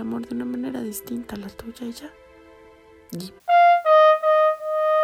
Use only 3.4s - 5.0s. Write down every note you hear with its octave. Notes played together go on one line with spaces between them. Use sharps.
F5
D#5
D#5
D#5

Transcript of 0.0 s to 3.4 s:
amor de una manera distinta a la tuya y ya. Y